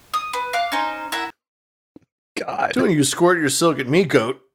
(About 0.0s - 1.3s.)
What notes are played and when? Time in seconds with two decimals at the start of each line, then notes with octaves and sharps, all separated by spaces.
0.14 D#6
0.33 B4
0.53 F5 D6 F#6
0.72 C#4 D#4 C5
1.12 E4 A#4 E5 F#5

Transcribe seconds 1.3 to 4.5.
God. Doing you squirt your silk at me, goat.